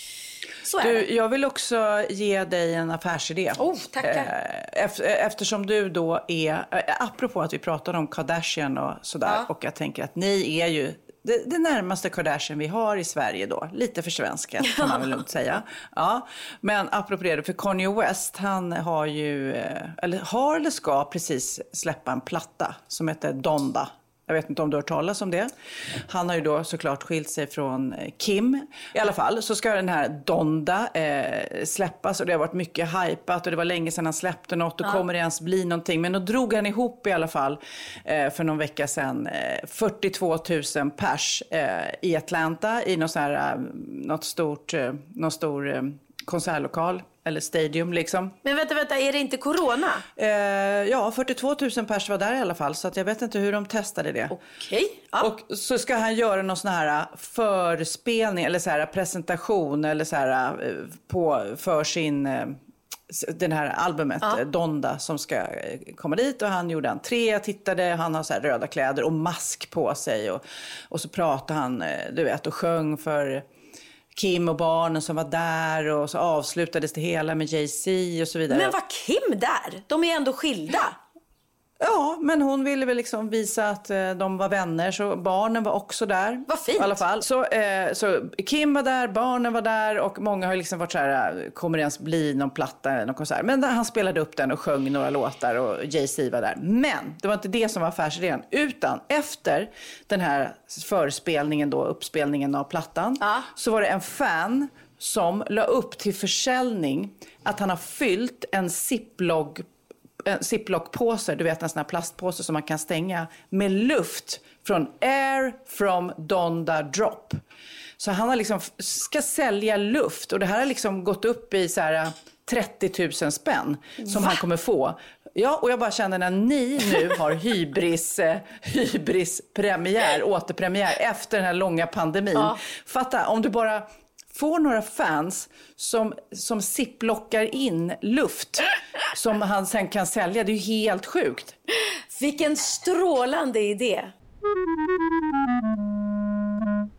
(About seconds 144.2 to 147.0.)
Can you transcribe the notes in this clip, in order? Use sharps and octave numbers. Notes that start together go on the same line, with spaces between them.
G#4
F#4
E4
D#4
F#4
E4
E4
D#4
C#4
B3
A3
G#3
A3
G#3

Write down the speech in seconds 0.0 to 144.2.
Så. Du, jag vill också ge dig en affärsidé. Oh, tackar. Eh, eft- Eftersom du då är, eh, apropå att vi pratade om Kardashian och sådär, Ja. och jag tänker att ni är ju det, det närmaste Kardashian vi har i Sverige då. Lite för svenska kan man väl lugnt säga. Ja. Men apropå det, för Kanye West, han har ju, eh, eller har eller ska precis släppa en platta som heter Donda. Jag vet inte om du har hört talas om det. Han har ju då såklart skilt sig från eh, Kim. I alla fall så ska den här Donda eh, släppas och det har varit mycket hypat och det var länge sedan han släppte något och kommer det ens bli någonting. Men då drog han ihop i alla fall eh, för någon vecka sedan eh, 42 000 pers eh, i Atlanta i något, här, eh, något stort, någon stor konsertlokal eller stadium liksom. Men vänta, vänta, är det inte corona? Eh, ja, 42 000 pers var där i alla fall så att jag vet inte hur de testade det. Okej. Ja. Och så ska han göra någon sån här äh, förspelning eller så här presentation eller så här äh, på, för sin, den här albumet Ja. Donda som ska komma dit och han gjorde entré, jag tittade, han har så röda kläder och mask på sig och, och så pratade han, du vet, och sjöng för Kim och barnen som var där och så avslutades det hela med Jay-Z och så vidare. Men var Kim där? De är ändå skilda. Ja, men hon ville väl liksom visa att eh, de var vänner, så barnen var också där. Vad fint. I alla fall. Så, eh, så Kim var där, barnen var där och många har liksom varit så här, eh, kommer det ens bli någon platta, någon konsert? Men han spelade upp den och sjöng några låtar och Jay-Z var där. Men det var inte det som var affärsidén, utan efter den här förspelningen då, uppspelningen av plattan, Ja. så var det en fan som la upp till försäljning att han har fyllt en ziplock en ziplock-påse, du vet en sån här plastpåse som man kan stänga, med luft från Air from Donda Drop. Så han har liksom, ska sälja luft och det här har liksom gått upp i så här 30 000 spänn som han kommer få. Ja, och jag bara känner när ni nu har hybris, eh, hybris-premiär, återpremiär efter den här långa pandemin. Fatta, om du bara får några fans som, som zipplockar in luft som han sen kan sälja. Det är ju helt sjukt. Vilken strålande idé.